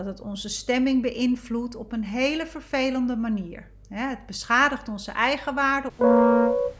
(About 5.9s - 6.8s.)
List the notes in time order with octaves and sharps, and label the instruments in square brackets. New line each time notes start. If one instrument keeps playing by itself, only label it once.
[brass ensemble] A#3 [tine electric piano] B4 C#5